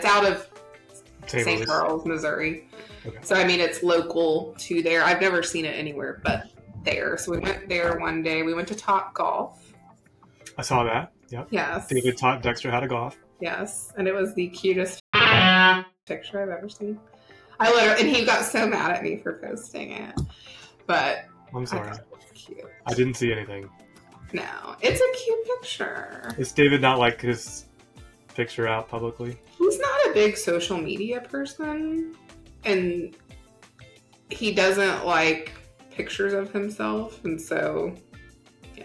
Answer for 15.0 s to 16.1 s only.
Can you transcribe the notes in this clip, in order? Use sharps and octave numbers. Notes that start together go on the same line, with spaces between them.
G#3
A#3
A3
A#2
F#3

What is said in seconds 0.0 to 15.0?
out of St. Charles, Missouri. Okay. So I mean, it's local to there. I've never seen it anywhere but there. So we went there one day. We went to Top Golf. I saw that. Yep. Yes. David taught Dexter how to golf. Yes, and it was the cutest